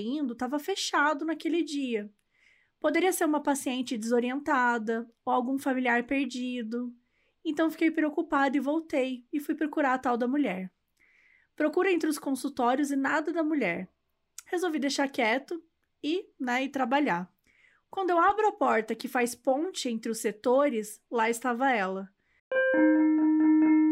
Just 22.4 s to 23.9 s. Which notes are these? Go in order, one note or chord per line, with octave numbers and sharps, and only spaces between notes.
C5
D#4
D#4
D#4
D#4
D#4